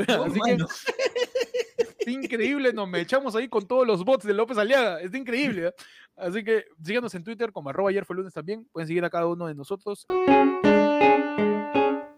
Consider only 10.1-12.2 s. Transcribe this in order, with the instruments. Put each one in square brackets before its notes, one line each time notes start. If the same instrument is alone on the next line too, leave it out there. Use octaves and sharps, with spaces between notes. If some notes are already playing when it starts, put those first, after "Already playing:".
Already playing: [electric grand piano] F#4
[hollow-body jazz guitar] C#4 G#4
[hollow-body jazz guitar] G#3 [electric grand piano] D4
[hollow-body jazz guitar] C#4 G#4
G#3
C#4 G#4